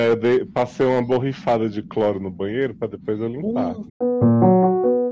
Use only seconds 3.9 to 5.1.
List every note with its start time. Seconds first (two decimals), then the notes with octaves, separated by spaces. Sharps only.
4.00 B3
4.21 A#2
4.42 F#3
4.63 F#4
4.83 B3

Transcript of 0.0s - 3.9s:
Aí eu dei- passei uma borrifada de cloro no banheiro pra depois eu limpar.